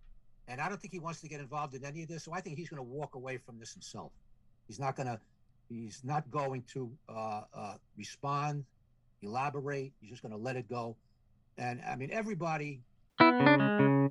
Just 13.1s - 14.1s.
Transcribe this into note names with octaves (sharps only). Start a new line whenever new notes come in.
B3 E4
C#3
D4
G#3
C#3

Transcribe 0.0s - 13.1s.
And I don't think he wants to get involved in any of this. So I think he's going to walk away from this himself. He's not going to, he's not going to uh, uh, respond, elaborate. You're just going to let it go. And I mean, everybody